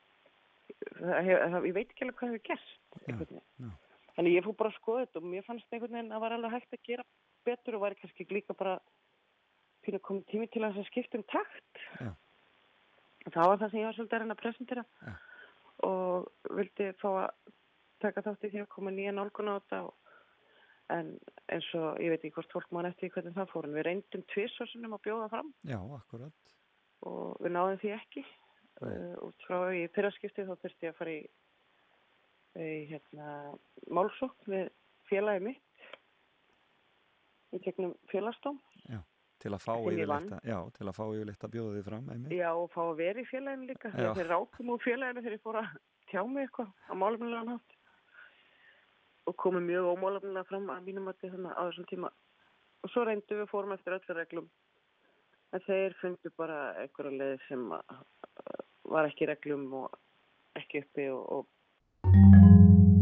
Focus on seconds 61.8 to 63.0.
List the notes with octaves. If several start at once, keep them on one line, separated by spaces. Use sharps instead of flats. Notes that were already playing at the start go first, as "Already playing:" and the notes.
F#2
G3
F#2
F3
G#2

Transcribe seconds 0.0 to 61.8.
það það, ég veit ekki alveg hvað hefur einhvern veginn. já. Þannig ég fór bara að skoða þetta og mér fannst einhvern veginn að það var alveg hægt að gera betur og væri kannski líka bara fyrir að koma tími til að skipta um takt. Já. Það var það sem ég var svolítið að reyna að presentera Já. og vildi fá að taka þátt í því að koma nýja nálgun á þetta og en eins og ég veit ekki hvort fólk mann eftir hvernig það fór en við reyndum tvisvarsunum að bjóða fram Já, akkurat. Og við náðum því ekki. Uh, út frá í fyrraskipti þá þurfti ég að fara í, í hérna, málsókn við félagi mitt. Í gegnum félagstóm Já, til að fá yfirleitt að, bjóða því fram, einmitt. Já, og fá að vera í félaginu líka. Þegar þeir rákum úr félaginu þegar ég fór að tjá mig eitthvað á málefnilegan hátt. Og komið mjög ómálefnilega fram að mínum að þannig á þessum tíma. Og svo reyndu við fórum eftir öllu reglum en þeir fundu bara einhverja leið sem var ekki reglum og ekki uppi og, og,